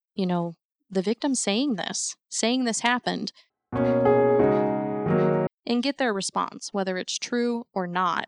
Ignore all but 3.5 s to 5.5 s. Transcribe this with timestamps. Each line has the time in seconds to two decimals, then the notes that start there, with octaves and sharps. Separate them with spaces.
3.72 B2 A#3 C#4
4.05 G#4
4.39 C#3 G#3 D#4 F#4
5.06 D#3 F#3 A#3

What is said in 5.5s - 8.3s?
and get their response, whether it's true or not.